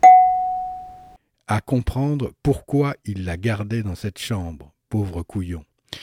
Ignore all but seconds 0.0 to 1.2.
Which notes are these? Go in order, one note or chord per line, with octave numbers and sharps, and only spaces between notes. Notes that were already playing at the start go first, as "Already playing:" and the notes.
F#5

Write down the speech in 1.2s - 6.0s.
à comprendre pourquoi il la gardait dans cette chambre, pauvre couillon.